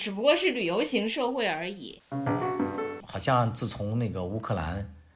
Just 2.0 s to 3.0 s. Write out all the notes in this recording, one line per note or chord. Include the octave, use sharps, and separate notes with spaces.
C#3
A#1
F#4
G2
A4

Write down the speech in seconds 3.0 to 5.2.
好像自从那个乌克兰。